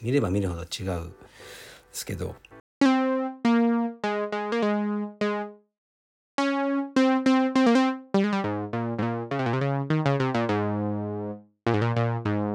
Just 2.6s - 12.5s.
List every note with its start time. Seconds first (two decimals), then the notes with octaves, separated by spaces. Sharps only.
2.81 C#4
2.86 C4
3.45 A#3
4.04 G#3
4.32 G#3
4.52 A#3
4.62 G#3
5.21 G#3
6.38 C#4
6.96 C4
7.26 C4
7.56 C4
7.66 A#3
7.75 C4
8.14 G3
8.24 G#3
8.33 G3
8.44 G#2
8.73 A#2
8.99 G#2
9.02 A#2
9.31 C#3
9.39 C3
9.46 A#2
9.53 C3
9.61 C#3
9.90 D#3
10.06 C#3
10.20 C3
10.34 A#2
10.49 G#2
11.66 A#2
11.74 G#2
11.82 A#2
11.96 A#2
12.25 G#2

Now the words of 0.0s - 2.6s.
見れば見るほど違うんですけど。